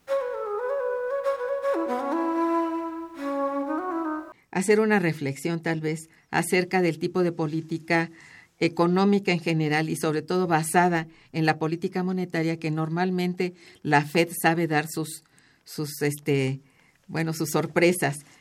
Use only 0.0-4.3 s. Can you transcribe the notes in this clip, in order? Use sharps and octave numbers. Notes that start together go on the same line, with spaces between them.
C#5
B4
A4
G#4
B4
C#5
B4
C#5
C#5
B4
C#5
C#5
E4
B3
C#4
E4
C#4
D#4
F#4
E4
D#4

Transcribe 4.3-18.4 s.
hacer una reflexión tal vez acerca del tipo de política económica en general y sobre todo basada en la política monetaria que normalmente la Fed sabe dar sus sus este bueno sus sorpresas.